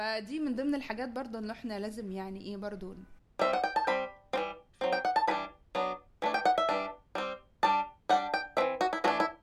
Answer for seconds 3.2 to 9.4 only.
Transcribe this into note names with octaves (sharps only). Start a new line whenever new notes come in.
G3 C4 E5
F#5
G5
A5
G3 C4 B5
E3 G3 C4
F#3 C4
G5
F#5
A5
E3 G3 D4 B5
F#3 B3 D4
E3 A3 D4
G5
F#5
E5
E3 G3 D4
G3 C4
G3 D4 A5
G3 D4 F#5
G5
E3 A3 C4 E5
F#4
E4
E3 A3 D4 F#4
E4